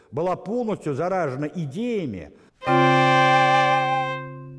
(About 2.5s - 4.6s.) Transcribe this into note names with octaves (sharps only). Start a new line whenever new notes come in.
C#3 C4 F4 C5 D5 G5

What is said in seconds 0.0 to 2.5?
была полностью заражена идеями,